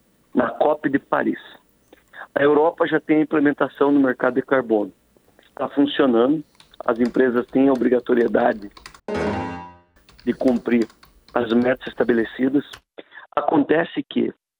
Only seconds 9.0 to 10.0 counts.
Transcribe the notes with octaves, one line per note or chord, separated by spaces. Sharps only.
G#3
E2
G#3
G#2
F2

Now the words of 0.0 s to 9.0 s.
na COP de Paris. A Europa já tem a implementação no mercado de carbono. Está funcionando, as empresas têm a obrigatoriedade